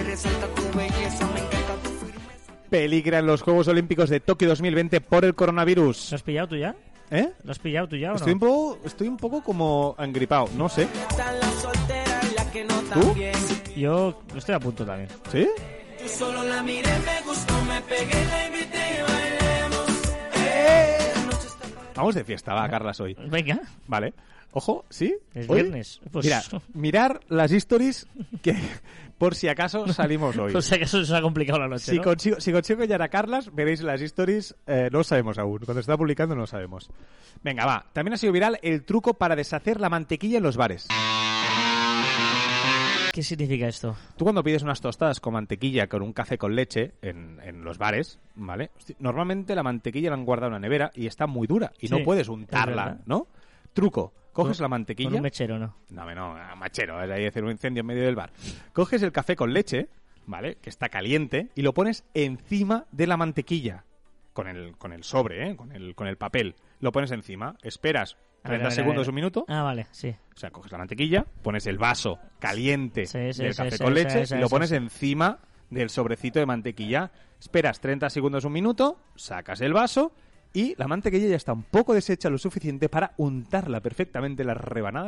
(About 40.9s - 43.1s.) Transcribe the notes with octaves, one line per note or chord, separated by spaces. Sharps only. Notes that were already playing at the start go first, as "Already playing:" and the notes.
Already playing: A2
A#2
A2
A#2
C3
A#2
B2
B2
C3
G3
F#3